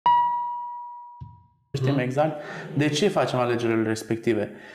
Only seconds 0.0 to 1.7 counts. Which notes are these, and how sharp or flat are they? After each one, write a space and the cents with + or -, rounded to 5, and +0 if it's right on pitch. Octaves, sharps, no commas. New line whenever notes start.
B5 -40